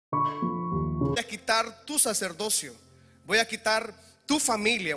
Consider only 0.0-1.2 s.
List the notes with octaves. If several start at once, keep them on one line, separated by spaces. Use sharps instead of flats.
D3 B5 C#6
F3
D#2
C#3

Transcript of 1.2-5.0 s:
a quitar tu sacerdocio, voy a quitar tu familia,